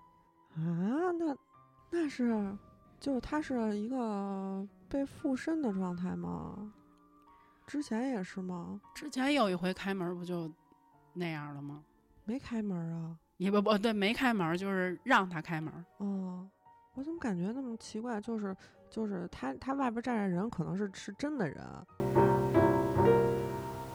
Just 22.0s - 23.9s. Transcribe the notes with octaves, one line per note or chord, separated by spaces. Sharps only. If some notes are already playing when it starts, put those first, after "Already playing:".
Already playing: C2 A#2 G3
C2 A#2 G3
C2 A#2 G3 E4
C2 A#2 G3
A#4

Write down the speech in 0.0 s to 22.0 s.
啊，那那是就是他是一个被附身的状态吗？之前也是吗？之前有一回开门不就那样了吗？没开门啊？也不不对，没开门，就是让他开门。哦，我怎么感觉那么奇怪？就是就是他他外边站着人可能是是真的人，